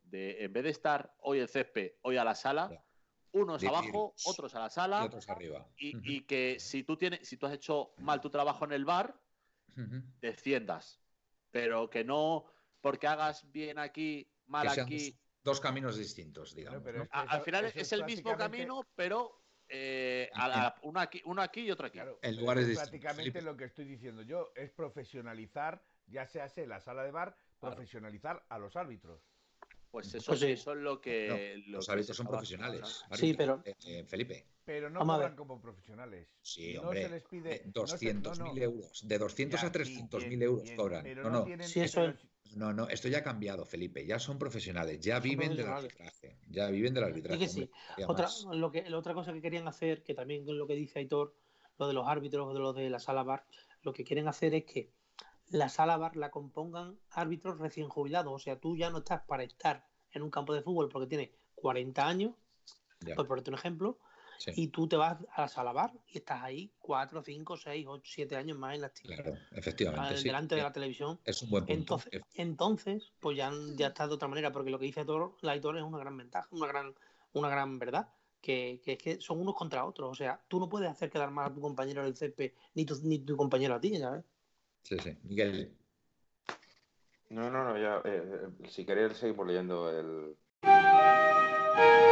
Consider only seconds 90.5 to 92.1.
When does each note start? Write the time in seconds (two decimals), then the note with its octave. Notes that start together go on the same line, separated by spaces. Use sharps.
90.64 G4 G5
90.95 D#5
91.75 A#4 G#5